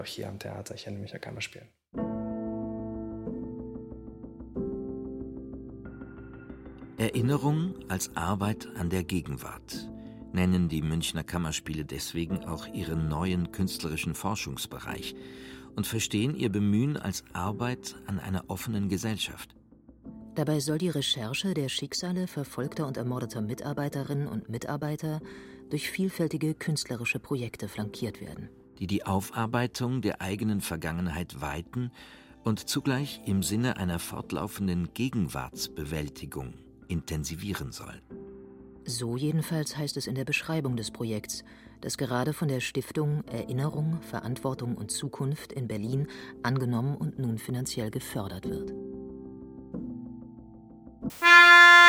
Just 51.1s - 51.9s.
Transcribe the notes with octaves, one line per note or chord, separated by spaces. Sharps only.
F4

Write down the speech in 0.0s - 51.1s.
auch hier am Theater, ich nämlich der Kammerspielen. Erinnerung als Arbeit an der Gegenwart nennen die Münchner Kammerspiele deswegen auch ihren neuen künstlerischen Forschungsbereich und verstehen ihr Bemühen als Arbeit an einer offenen Gesellschaft. Dabei soll die Recherche der Schicksale verfolgter und ermordeter Mitarbeiterinnen und Mitarbeiter durch vielfältige künstlerische Projekte flankiert werden. Die die Aufarbeitung der eigenen Vergangenheit weiten und zugleich im Sinne einer fortlaufenden Gegenwartsbewältigung intensivieren soll. So jedenfalls heißt es in der Beschreibung des Projekts, das gerade von der Stiftung Erinnerung, Verantwortung und Zukunft in Berlin angenommen und nun finanziell gefördert wird.